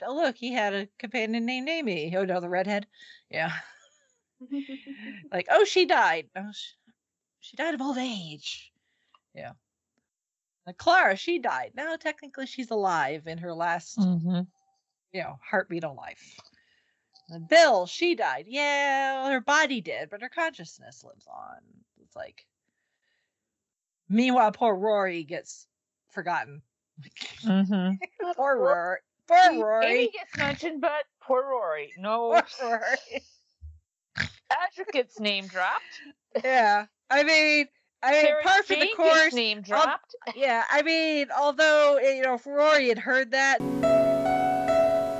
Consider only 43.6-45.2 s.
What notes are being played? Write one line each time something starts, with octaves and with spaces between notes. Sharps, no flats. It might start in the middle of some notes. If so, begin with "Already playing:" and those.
Already playing: C#3 F#3 B3
E5
F#5
E5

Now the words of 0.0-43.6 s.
Oh look, he had a companion named Amy. Oh no, the redhead. Yeah. like, oh, she died. Oh, she, she died of old age. Yeah. Like Clara, she died. Now, technically she's alive in her last, Mhm. you know, heartbeat of life. And Bill, she died. Yeah, well, her body did, but her consciousness lives on. It's like. Meanwhile, poor Rory gets forgotten. Mhm. poor Rory. Poor Rory. Amy gets mentioned, but poor Rory. No, Poor Rory. Patrick gets name dropped. yeah. I mean, I mean, Sarah par for the course. name dropped. Yeah, I mean, although eh, you know, if Rory had heard that,